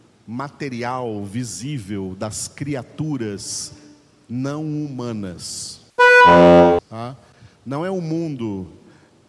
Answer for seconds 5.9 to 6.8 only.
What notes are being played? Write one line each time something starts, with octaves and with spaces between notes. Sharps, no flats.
B4
F2